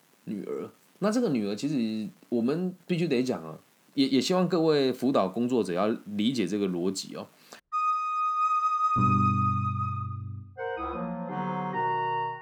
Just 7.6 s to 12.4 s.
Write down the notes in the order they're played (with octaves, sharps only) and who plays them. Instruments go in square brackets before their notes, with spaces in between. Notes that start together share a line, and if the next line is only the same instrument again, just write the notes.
[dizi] D#6
[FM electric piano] G2 B2
[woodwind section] A#4 C5 F#5
C#2 E4 D#6
F3 F#3 A#3
D3 F#3 B3 D#4 G4 C5
B2 D#3 F#4 A#5